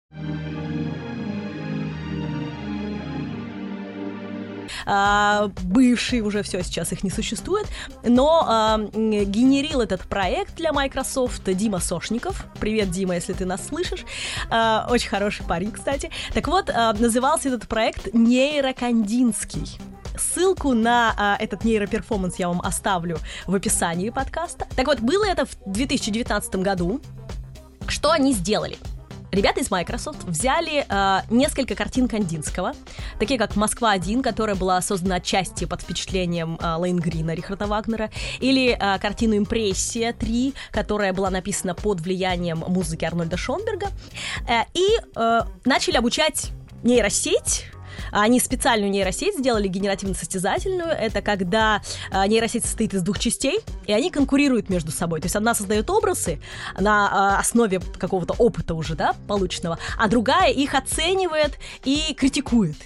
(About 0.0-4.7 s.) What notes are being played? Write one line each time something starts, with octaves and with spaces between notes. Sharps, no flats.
D#2 D#3 G3 D4 G5
F2 D#3 A#3 D4 G#5
F2 C3 D#3 A#3
G2 D#3 G#3 D4 G#5
F2 D#3 G#3 C4
D#2 D#3 G3 D4 A#5
C3 D#3 A#3 D4
D#2 D3 G#3 D4 G#5
D#2 D3 F3 G#3 C4
G#2 G3 A#3 D4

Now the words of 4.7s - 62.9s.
а, бывший уже все, сейчас их не существует, но а, генерил этот проект для Microsoft Microsoft Дима Сошников. Привет, Дима, если ты нас слышишь. Э, очень хороший парень, кстати. Так вот, э, назывался этот проект «Нейрокандинский». Ссылку на э, этот нейроперформанс я вам оставлю в описании подкаста. Так вот, было это в 2019 году. Что они сделали? Ребята из Microsoft взяли э, несколько картин Кандинского, такие как «Москва-1», которая была создана отчасти под впечатлением э, Лейн Грина Рихарда Вагнера, или э, картину «Импрессия 3», которая была написана под влиянием музыки Арнольда Шонберга, э, и э, начали обучать нейросеть они специальную нейросеть сделали, генеративно-состязательную. Это когда э, нейросеть состоит из двух частей, и они конкурируют между собой. То есть одна создает образы на э, основе какого-то опыта уже, да, полученного, а другая их оценивает и критикует.